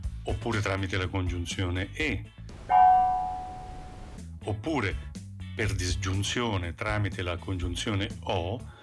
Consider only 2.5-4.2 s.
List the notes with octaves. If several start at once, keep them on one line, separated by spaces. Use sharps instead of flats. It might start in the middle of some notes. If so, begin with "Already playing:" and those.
C#5 F#5 G#5 B5 D6